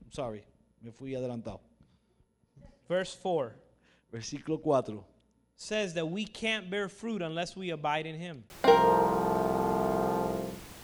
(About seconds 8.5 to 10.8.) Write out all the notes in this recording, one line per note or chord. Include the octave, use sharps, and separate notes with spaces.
C2 F3 A3 C4 A#4